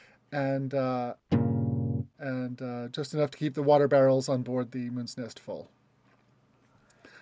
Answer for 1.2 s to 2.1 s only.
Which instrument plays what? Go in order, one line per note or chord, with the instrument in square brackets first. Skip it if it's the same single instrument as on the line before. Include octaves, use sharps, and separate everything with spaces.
[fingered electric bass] G2 A#2 C#3 A#3